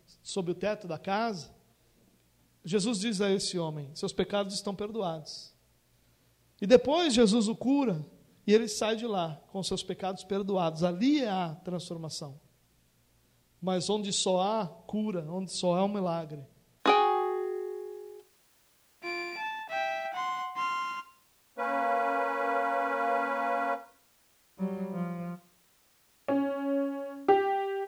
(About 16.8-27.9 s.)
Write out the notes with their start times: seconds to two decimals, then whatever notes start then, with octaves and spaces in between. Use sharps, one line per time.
16.86 F#4 G#4 G5
19.03 F4 D7
19.38 A5
19.70 E5 G5
20.14 F#5 C6
20.56 C6 F6
21.58 A#3 C#4 B4
24.58 F#3 G3
24.92 F3
26.28 C#4
27.28 G4